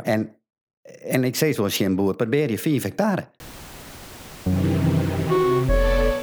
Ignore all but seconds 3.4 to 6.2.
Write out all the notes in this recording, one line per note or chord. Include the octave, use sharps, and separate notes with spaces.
F#2 C3 D#3 E3
C3 F#4
F1 B3 A4 C#5 D5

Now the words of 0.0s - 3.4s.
En, en ik zeg zoals je een boer, probeer je 4 hectare.